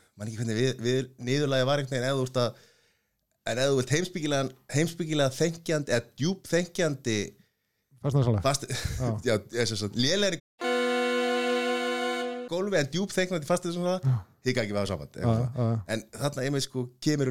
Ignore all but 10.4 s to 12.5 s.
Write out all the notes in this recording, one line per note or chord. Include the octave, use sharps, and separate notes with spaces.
B3 F4 F#5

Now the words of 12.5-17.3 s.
gólfi en djúb þengjandi fastið svona hika ekki við hafa samband já, já. en þarna einmitt sko kemur